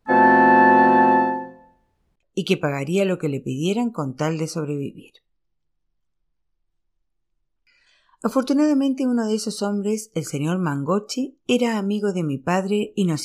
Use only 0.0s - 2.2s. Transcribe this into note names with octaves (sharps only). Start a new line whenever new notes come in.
B2 F3 A3 C4 A5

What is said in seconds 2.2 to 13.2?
y que pagaría lo que le pidieran con tal de sobrevivir. Afortunadamente uno de esos hombres, el señor Mangochi, era amigo de mi padre y nos